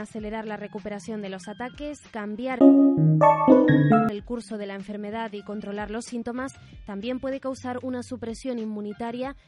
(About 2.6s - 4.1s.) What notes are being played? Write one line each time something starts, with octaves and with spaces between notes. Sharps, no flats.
C#4 F4 D#5
D#3
D5 D#5 A5 C#6
C4 D#4 B4
D3 G#6 A#6
A3 F5 E6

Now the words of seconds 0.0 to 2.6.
a acelerar la recuperación de los ataques, cambiar